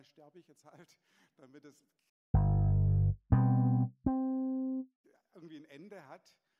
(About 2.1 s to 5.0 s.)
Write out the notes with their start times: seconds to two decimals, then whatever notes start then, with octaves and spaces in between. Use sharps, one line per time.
2.34 G1
3.32 B2 G3 B3 C4
4.06 C4